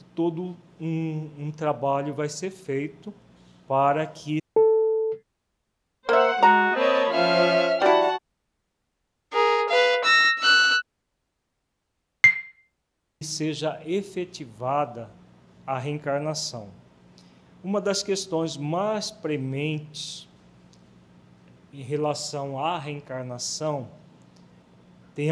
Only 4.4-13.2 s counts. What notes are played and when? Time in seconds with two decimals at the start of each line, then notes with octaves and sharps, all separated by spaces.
4.56 A4
6.09 A#3 C5 E5 F#5
6.43 G#3 F#4 A#5
6.75 A#3 C4 C#5 D#5 A5 B5
7.13 F3 C#4 E5 F5 F6
7.82 G3 E4 F#4 F#5 A5
9.33 G#4 A#4
9.69 B4 F5
10.04 E6 A#6
10.39 E6 F#6
12.24 C7